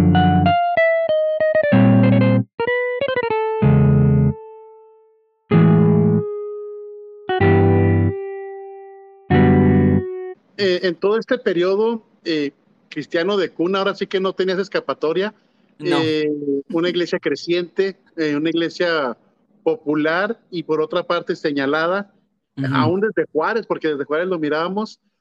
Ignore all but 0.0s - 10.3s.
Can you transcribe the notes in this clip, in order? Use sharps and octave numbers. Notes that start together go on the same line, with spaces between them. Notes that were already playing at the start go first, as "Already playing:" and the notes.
Already playing: F#2 D3 F3
F#5
F5
E5
D#5
D#5
D#5
D5
A#2 G3 C4 C#5
C5
C#5
C5
A#4
B4
C#5
C5
B4
A#4
A4
E2 C#3 G#3
A2 E3 G#3 G#4
F#4
G2 E3 G3 B3 G4
F#2 D3 G3 B3 F#4